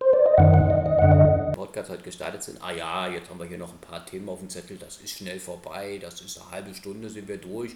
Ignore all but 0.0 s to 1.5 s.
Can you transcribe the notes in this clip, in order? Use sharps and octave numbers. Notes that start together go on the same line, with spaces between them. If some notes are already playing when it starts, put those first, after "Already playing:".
C5
D5
D#5
F#2 D#3 F#5
F#5
D#5
D#5
F#2 D3 F#5
D#5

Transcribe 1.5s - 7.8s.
Podcast heute gestartet sind, ah ja, jetzt haben wir hier noch ein paar Themen auf dem Zettel, das ist schnell vorbei, das ist eine halbe Stunde, sind wir durch